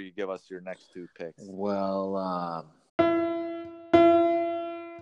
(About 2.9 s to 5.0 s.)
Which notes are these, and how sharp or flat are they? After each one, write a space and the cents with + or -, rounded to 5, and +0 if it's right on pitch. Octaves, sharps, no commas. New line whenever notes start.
E4 +30
E4 +45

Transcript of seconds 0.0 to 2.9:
you give us your next two picks? Well, uh,